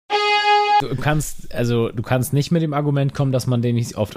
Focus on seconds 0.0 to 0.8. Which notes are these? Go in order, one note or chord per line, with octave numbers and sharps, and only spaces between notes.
G#4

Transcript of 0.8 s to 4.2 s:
du kannst, also du kannst nicht mit dem Argument kommen, dass man den nicht oft